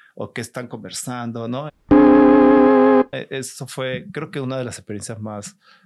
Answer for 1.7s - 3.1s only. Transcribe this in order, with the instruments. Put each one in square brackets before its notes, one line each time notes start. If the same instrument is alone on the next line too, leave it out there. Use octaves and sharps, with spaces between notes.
[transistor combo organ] C4 G#4 [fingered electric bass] D4